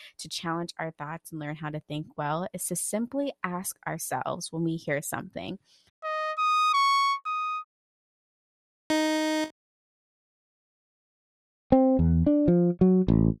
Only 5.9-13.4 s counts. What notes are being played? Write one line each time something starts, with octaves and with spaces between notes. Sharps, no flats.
D#5
D#6
C#6
D#6
D#4
C4
E2
D4
F3
F#3
A1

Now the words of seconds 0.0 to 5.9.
to challenge our thoughts and learn how to think well, is to simply ask ourselves when we hear something,